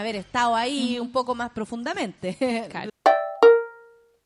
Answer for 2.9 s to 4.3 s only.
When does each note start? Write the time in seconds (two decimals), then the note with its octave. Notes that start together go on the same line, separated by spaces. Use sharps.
3.06 D5 E5 G5
3.43 A#4